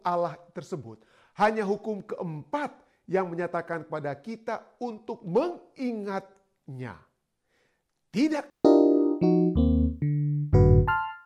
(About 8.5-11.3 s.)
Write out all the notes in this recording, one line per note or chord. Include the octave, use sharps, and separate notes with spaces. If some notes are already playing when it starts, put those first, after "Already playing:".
D4 E4 F4 G4 A#4 D#5
F3 D#4 F#4
D#2 A#3 C4
D3
G#1 F#2 A2 D3 F#4 B4
A5 C6 F6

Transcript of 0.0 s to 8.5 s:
Allah tersebut, hanya hukum keempat yang menyatakan kepada kita untuk mengingatnya. Tidak